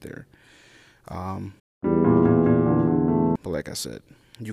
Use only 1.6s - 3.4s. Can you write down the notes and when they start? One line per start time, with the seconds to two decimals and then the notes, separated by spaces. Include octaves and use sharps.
1.84 E2 G3
2.04 A#2
2.25 A#2
2.46 A#2
2.66 E2 D3
2.87 D3
3.08 A3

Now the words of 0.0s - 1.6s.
there. Um,